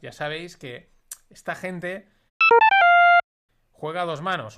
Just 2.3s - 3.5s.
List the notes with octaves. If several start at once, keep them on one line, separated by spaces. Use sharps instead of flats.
E6
A#4
A5
G5
F5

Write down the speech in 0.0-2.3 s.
Ya sabéis que esta gente